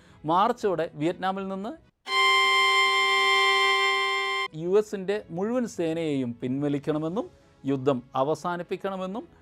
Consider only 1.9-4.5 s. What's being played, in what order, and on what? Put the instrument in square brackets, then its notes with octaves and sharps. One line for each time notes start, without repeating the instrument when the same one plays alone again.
[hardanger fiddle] G4 C6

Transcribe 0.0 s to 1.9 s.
മാർച്ചോടെ വിയറ്റ്നാമിൽ നിന്ന്